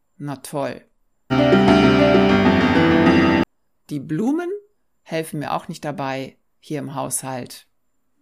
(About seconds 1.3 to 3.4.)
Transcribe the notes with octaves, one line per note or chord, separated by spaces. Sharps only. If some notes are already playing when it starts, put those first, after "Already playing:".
Already playing: D2 C3
D4
G3
D2
C3
D4
G3
G1
F2
G1
E3
G1
F2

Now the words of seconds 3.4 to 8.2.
die Blumen helfen mir auch nicht dabei, hier im Haushalt